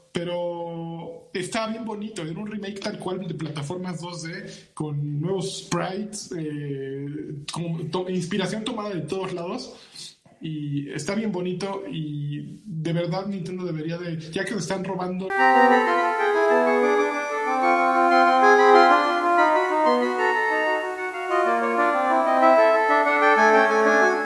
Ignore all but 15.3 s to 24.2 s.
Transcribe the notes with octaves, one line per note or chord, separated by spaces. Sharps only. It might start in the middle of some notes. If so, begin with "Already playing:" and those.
Already playing: G4
C4 A#5
B3 A#5
A4 B5
F4 C6
B5
A4
G#4 G5
E4 G#5
B3 A5
G#4 C#6
D4 D6
D4 D6
D4
A4
C4 D6
F4 C#6
C4
F4
C4 C6
C4 C6
G#4 G#5
C4 B5
F4 C6
D4
F4
F4
D#4 B5
F#4 B5
D#4
B3 C6
F#4 B5
A4 A#5
A4
D#4
F#4
F#4
F#4 F#5
F#4 F5
F4 D#5
A#3 D5
F4 C#5
D4 D5
C4
E4
C4 D#5
E4 E5
A4
A4
D4 E5
D4 F#5
A4 G5
A3 G#5
C#4 G5
A3 G#5
D4 G#5
F#4